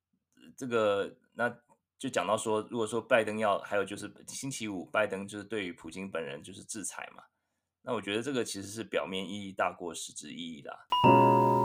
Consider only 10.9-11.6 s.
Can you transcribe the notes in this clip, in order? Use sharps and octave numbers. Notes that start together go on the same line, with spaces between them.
B5
B2 G#3 C#4 F4 A#5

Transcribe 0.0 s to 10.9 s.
这个，那就讲到说，如果说拜登要，还有就是星期五拜登就是对于普京本人就是制裁嘛。那我觉得这个其实是表面意义大过实质意义啦。